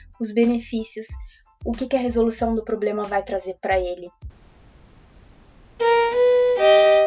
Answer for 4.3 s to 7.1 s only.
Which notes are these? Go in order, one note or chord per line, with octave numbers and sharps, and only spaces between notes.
A#4
B4
G4 D#5